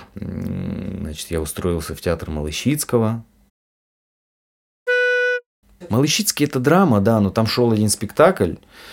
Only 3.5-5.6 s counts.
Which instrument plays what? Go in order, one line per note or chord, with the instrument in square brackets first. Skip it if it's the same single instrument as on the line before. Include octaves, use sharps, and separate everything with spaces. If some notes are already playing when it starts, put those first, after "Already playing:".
[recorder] B4